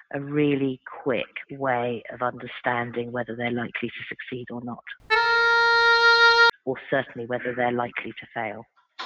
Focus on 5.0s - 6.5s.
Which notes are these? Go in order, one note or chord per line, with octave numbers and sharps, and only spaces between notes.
A4
A#4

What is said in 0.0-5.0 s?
a really quick way of understanding whether they're likely to succeed or not,